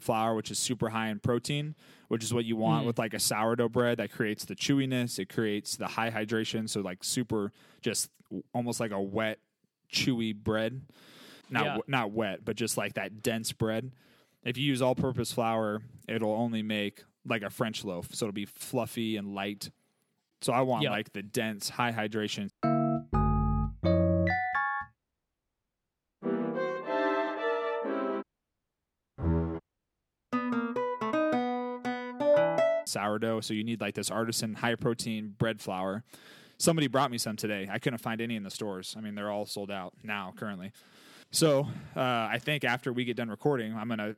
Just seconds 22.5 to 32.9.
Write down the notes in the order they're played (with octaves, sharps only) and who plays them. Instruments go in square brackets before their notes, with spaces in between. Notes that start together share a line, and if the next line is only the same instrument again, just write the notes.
[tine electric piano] D3 A#3 E4 E5 F5 E6
G#1 F#2 D3 A3 G#5 D#6
F#2 F3 E4 C#5 D#5
F#5 A6 B6
G#5 C#6 F6 G#6 A6
[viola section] E3 G3 A#3 B3
F#4 C5
D4 D#4 G4 C5 E5 A5
A#4 D5 E5 A5
G#3 C4 C#4 E4 G4
[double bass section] E2
[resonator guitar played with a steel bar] B3
A#3
B4
A3
D#4
B3
B3
D4
E3
E5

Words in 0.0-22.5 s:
flour which is super high in protein, which is what you want mm. with like a sourdough bread that creates the chewiness, it creates the high hydration, so like super just almost like a wet chewy bread. Not Yeah. not wet, but just like that dense bread. If you use all purpose flour, it'll only make like a French loaf. So it'll be fluffy and light. So I want Yeah. like the dense, high hydration